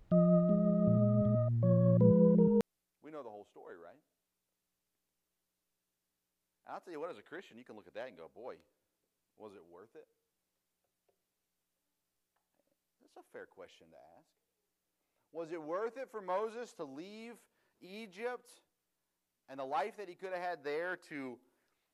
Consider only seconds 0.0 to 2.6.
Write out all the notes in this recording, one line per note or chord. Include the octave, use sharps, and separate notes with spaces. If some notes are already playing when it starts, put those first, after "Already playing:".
F3 D#5
G#3
A#2
A#2
F3 C#5
G#3 B4
A#4